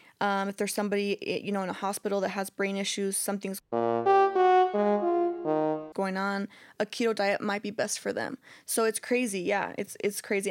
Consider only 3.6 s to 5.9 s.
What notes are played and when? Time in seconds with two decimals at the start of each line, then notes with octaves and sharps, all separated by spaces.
3.72 A#2
4.06 G4
4.36 F#4
4.74 G#3
5.02 F4
5.45 D#3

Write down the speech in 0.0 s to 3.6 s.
um, if there's somebody eh, you know in a hospital that has brain issues, something's